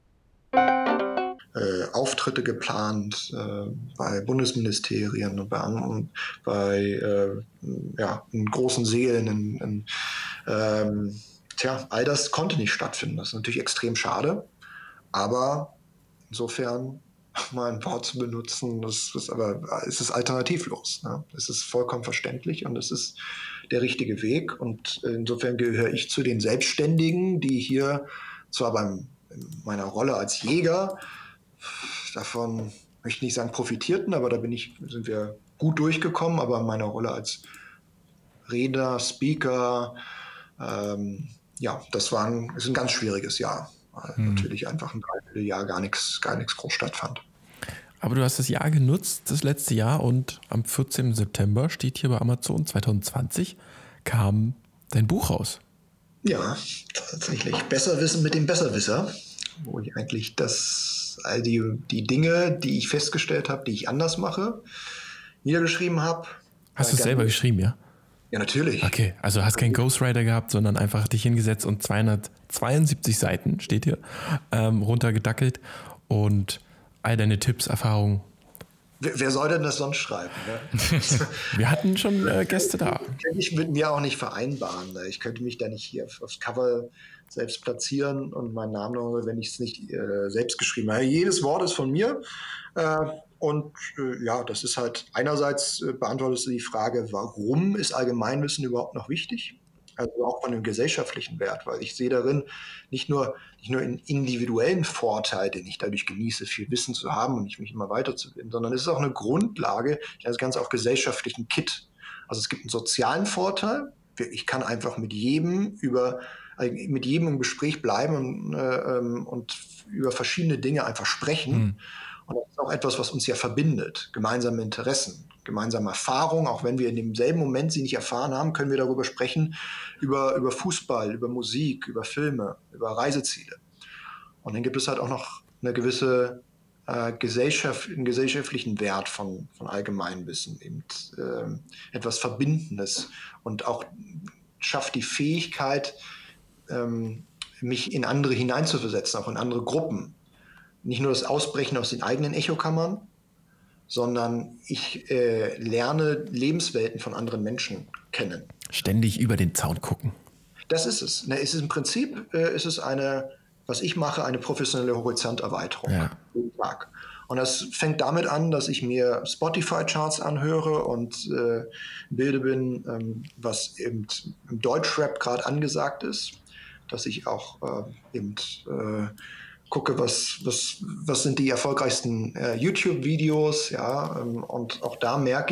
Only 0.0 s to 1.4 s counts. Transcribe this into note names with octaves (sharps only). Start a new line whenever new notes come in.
C4 F#5
G5
A#3 D4 G4
G3
F#4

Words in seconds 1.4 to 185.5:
äh, Auftritte geplant äh, bei Bundesministerien und bei, bei äh, ja, in großen Seelen. In, in, ähm, tja, all das konnte nicht stattfinden. Das ist natürlich extrem schade. Aber insofern mal ein Wort zu benutzen, das ist aber es ist alternativlos. Ne? Es ist vollkommen verständlich und es ist der richtige Weg. Und insofern gehöre ich zu den Selbstständigen, die hier zwar beim in meiner Rolle als Jäger davon möchte ich nicht sagen profitierten, aber da bin ich, sind wir gut durchgekommen, aber in meiner Rolle als Redner, Speaker, ähm, ja, das war ein, ist ein ganz schwieriges Jahr, weil hm. natürlich einfach ein Dreivierteljahr gar nichts, gar nichts groß stattfand. Aber du hast das Jahr genutzt, das letzte Jahr, und am 14. September steht hier bei Amazon 2020 kam dein Buch raus. Ja, tatsächlich. Besser wissen mit dem Besserwisser wo ich eigentlich das, all die, die Dinge, die ich festgestellt habe, die ich anders mache, niedergeschrieben habe. Hast du es selber geschrieben, ja? Ja, natürlich. Okay, also hast keinen Ghostwriter gehabt, sondern einfach dich hingesetzt und 272 Seiten, steht hier, ähm, runtergedackelt und all deine Tipps, Erfahrungen. Wer, soll denn das sonst schreiben? Ne? Wir hatten schon äh, Gäste da. Ich mit mir auch nicht vereinbaren. Ne? Ich könnte mich da nicht hier aufs Cover selbst platzieren und meinen Namen noch, wenn ich es nicht äh, selbst geschrieben habe. Jedes Wort ist von mir. Äh, und äh, ja, das ist halt einerseits äh, beantwortest du die Frage, warum ist Allgemeinwissen überhaupt noch wichtig? Also auch von dem gesellschaftlichen Wert, weil ich sehe darin nicht nur, nicht nur einen individuellen Vorteil, den ich dadurch genieße, viel Wissen zu haben und ich mich immer weiterzubilden, sondern es ist auch eine Grundlage, das Ganze auch gesellschaftlichen Kit. Also es gibt einen sozialen Vorteil. Ich kann einfach mit jedem über äh, mit jedem im Gespräch bleiben und, äh, ähm, und über verschiedene Dinge einfach sprechen. Mhm. Und das ist auch etwas, was uns ja verbindet. Gemeinsame Interessen, gemeinsame Erfahrungen. Auch wenn wir in demselben Moment sie nicht erfahren haben, können wir darüber sprechen, über, über Fußball, über Musik, über Filme, über Reiseziele. Und dann gibt es halt auch noch eine gewisse äh, Gesellschaft, einen gesellschaftlichen Wert von, von Allgemeinwissen, eben äh, etwas Verbindendes und auch schafft die Fähigkeit, ähm, mich in andere hineinzuversetzen, auch in andere Gruppen. Nicht nur das Ausbrechen aus den eigenen Echokammern, sondern ich äh, lerne Lebenswelten von anderen Menschen kennen. Ständig über den Zaun gucken. Das ist es. Ne, es ist im Prinzip äh, ist es eine, was ich mache, eine professionelle Horizonterweiterung ja. jeden Tag. Und das fängt damit an, dass ich mir Spotify-Charts anhöre und äh, Bilde bin, ähm, was eben im Deutschrap gerade angesagt ist dass ich auch äh, eben äh, gucke, was, was, was sind die erfolgreichsten äh, YouTube-Videos, ja, ähm, und auch da merke